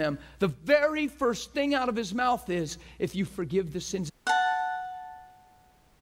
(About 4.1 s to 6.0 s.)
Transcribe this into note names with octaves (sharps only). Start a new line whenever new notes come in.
F#5 A5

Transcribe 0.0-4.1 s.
them, the very first thing out of his mouth is, If you forgive the sins